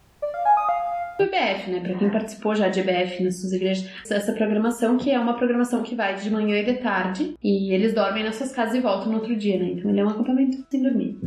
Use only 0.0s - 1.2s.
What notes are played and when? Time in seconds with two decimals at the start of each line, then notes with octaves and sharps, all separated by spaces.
0.22 D5
0.34 F5
0.45 G#5
0.57 D#6
0.69 F5